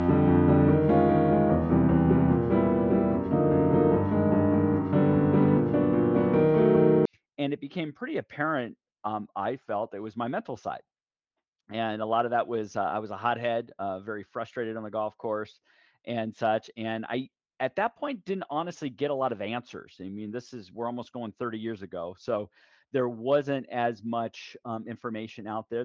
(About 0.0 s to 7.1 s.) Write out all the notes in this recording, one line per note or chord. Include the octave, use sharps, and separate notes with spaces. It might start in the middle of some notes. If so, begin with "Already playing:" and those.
Already playing: F2
D3 G3
F2
D3 G3
D#3
G#3 C#4 F4
D#3
G#3 C#4 F4
E2
C3 E3 G3
E2
C3 E3 G3
A#2
G3 B3 E4
A#2
G3 B3 E4
F#2
D3 F3 A#3 D#4
F#2
D3 F3 A#3 D#4
G2
D#3 G#3
G2
D#3 G#3
F#2
D3 G3 B3
F#2
D3 G3 B3
A#2
F#3 B3 D4 F#4
A#2
F#3 B3 D4 F#4
D#3
F#3 A3
D#3